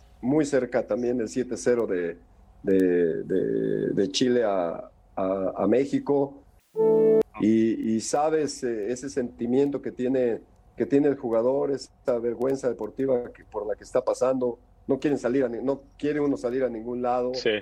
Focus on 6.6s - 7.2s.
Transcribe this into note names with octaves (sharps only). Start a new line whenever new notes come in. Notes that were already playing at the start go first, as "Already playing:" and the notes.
E3 A3 D4 A4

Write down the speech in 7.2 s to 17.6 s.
Y, sabes eh, ese sentimiento que tiene, que tiene el jugador, esa vergüenza deportiva que, por la que está pasando, no quieren salir, a, no quiere uno salir a ningún lado.